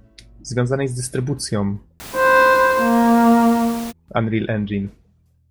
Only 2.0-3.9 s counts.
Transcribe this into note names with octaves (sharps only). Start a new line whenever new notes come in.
B4 C5
A#3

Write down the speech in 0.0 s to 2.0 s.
związanej z dystrybucją